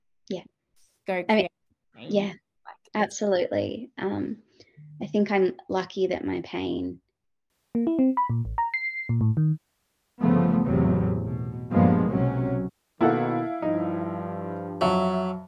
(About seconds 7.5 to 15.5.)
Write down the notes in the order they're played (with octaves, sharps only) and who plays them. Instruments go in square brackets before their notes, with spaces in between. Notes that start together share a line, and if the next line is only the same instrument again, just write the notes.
[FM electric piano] A#3
E4
C4
B5
A#2
A1
A#5
C7
A#2
A2
D#3
[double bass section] G1 C#3 F3 A3 B3
A1 E2 C3 F#3
B2
G2 A#2 F3 G#3 A#3 B3
B1 C3 F#3 C#4
[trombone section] B2 D#3 [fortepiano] A#3 A4 F#5 [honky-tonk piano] E4 F5
[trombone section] G2 F3 [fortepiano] D#4
[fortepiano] F2 [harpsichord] F#3 [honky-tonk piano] E5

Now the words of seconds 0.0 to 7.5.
Yeah. Go I mean, yeah, like, absolutely. Um, I think I'm lucky that my pain